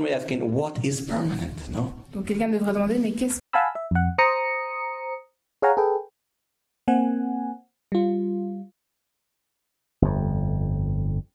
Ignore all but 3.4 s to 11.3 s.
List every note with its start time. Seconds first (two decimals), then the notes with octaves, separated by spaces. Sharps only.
3.53 F5 F#5 G#5 A5 B5 E6
3.75 E5
3.91 F2 F#5
4.18 C5 A#5 D#6 C#7
5.62 G#4 C#5 F5 F#5 G#5 A#5
5.77 G#4 A4 B4 G5
6.88 A#3 C4 F#5 G#5
7.92 G3 F4
10.02 G1 F2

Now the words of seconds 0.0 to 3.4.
may asking, what is permanent? No? Donc quelqu'un devrait demander, mais qu'est-ce